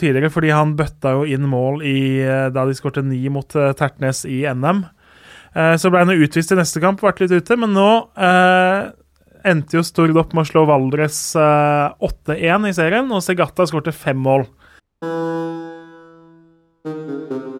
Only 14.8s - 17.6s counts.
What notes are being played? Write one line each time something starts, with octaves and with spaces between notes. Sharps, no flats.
E3
D#3
C#3
C3